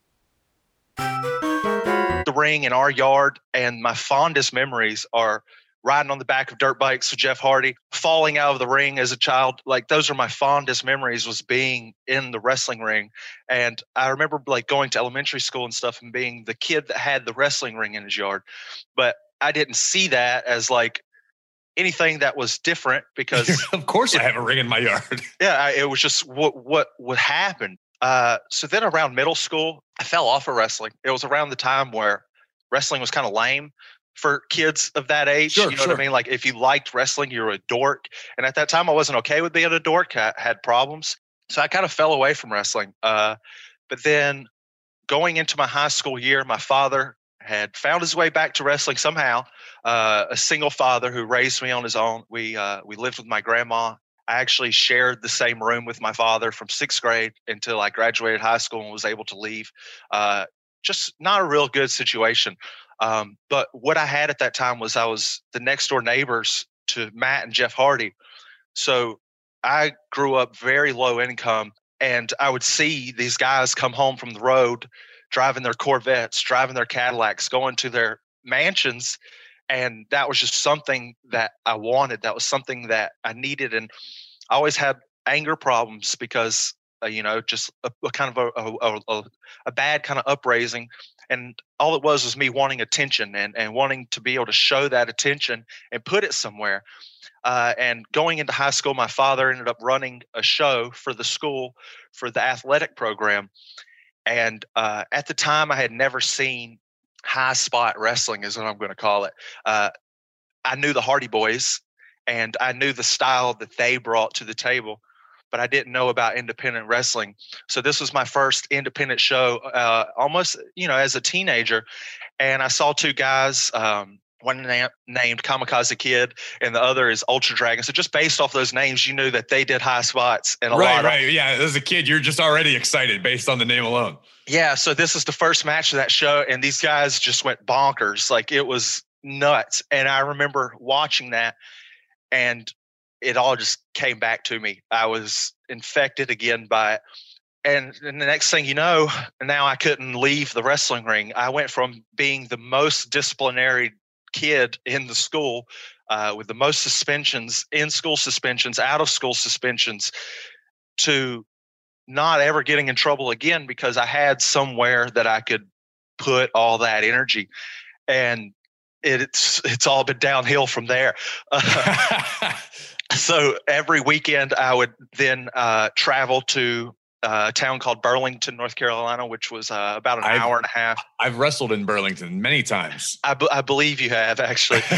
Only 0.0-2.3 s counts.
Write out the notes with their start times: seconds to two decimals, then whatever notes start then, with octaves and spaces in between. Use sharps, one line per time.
0.99 C3 G5 E6
1.23 B4 D6
1.42 D#4 B4 C#6 G6
1.64 G#3 A#4 E5
1.86 G#3 F4 F#4 C5 C#5 B5
2.10 E2 B6